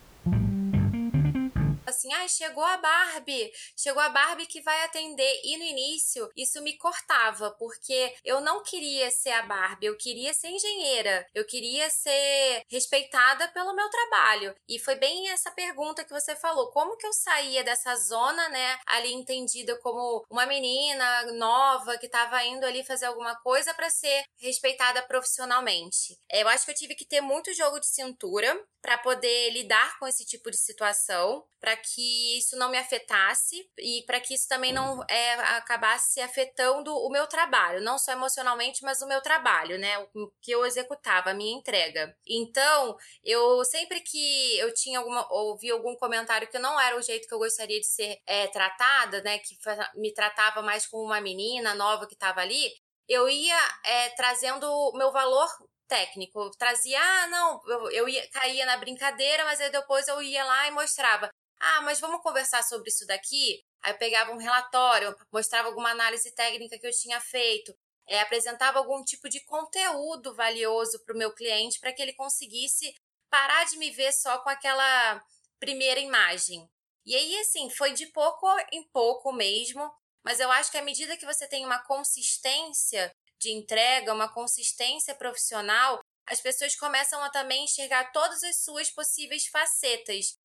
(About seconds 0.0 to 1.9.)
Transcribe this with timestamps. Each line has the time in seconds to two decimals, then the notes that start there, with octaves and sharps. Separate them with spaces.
0.26 F3
0.32 A#1 A2 G3
0.73 A1 G2 D3 G3
0.93 A#3
1.14 D2 D3 C4
1.25 D4
1.35 C4
1.55 A1 G2 D3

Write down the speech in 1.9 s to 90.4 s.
assim: ah, chegou a Barbie, chegou a Barbie que vai atender. E no início isso me cortava, porque eu não queria ser a Barbie, eu queria ser engenheira, eu queria ser respeitada pelo meu trabalho. E foi bem essa pergunta que você falou: como que eu saía dessa zona, né, ali entendida como uma menina nova que estava indo ali fazer alguma coisa para ser respeitada profissionalmente? Eu acho que eu tive que ter muito jogo de cintura para poder lidar com esse tipo de situação, para que isso não me afetasse e para que isso também não é, acabasse afetando o meu trabalho, não só emocionalmente, mas o meu trabalho, né? O que eu executava, a minha entrega. Então, eu sempre que eu tinha alguma ouvi algum comentário que não era o jeito que eu gostaria de ser é, tratada, né? Que me tratava mais como uma menina nova que estava ali, eu ia é, trazendo o meu valor técnico. Trazia, ah, não, eu, eu ia, caía na brincadeira, mas depois eu ia lá e mostrava. Ah, mas vamos conversar sobre isso daqui? Aí eu pegava um relatório, mostrava alguma análise técnica que eu tinha feito, é, apresentava algum tipo de conteúdo valioso para o meu cliente para que ele conseguisse parar de me ver só com aquela primeira imagem. E aí, assim, foi de pouco em pouco mesmo, mas eu acho que à medida que você tem uma consistência de entrega, uma consistência profissional, as pessoas começam a também enxergar todas as suas possíveis facetas.